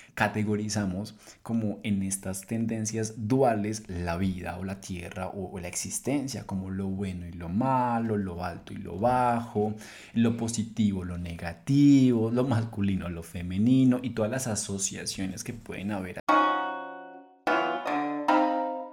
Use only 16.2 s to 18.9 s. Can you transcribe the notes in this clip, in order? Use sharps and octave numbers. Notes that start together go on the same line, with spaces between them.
F3 C#4 D#4 F#4
E3 F#3 B3 F4
D3 D#5
C4 D#4 F5 B5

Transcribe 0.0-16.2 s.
categorizamos como en estas tendencias duales la vida o la tierra o, la existencia, como lo bueno y lo malo, lo alto y lo bajo, lo positivo, lo negativo, lo masculino, lo femenino y todas las asociaciones que pueden haber